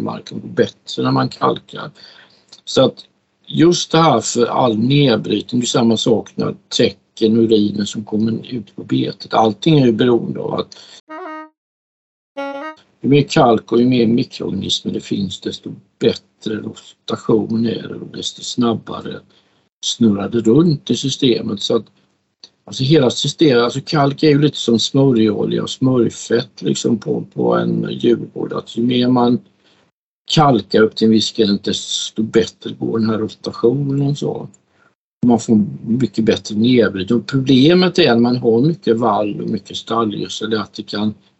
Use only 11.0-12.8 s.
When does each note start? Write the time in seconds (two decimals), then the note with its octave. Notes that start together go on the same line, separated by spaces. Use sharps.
11.10 D#4
11.18 F#4
11.25 D#4
12.37 C#4
12.53 C#4
12.61 D#4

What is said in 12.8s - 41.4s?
ju mer kalk och ju mer mikroorganismer det finns desto bättre rotation är det och desto snabbare snurrar det runt i systemet. Så att, alltså hela systemet, alltså kalk är ju lite som smörjolja och smörjfett liksom på, på en djurgård. Alltså ju mer man kalkar upp till en viss gräns desto bättre går den här rotationen. Så. Man får mycket bättre nedbrytning. Problemet är när man har mycket vall och mycket stallgödsel att det kan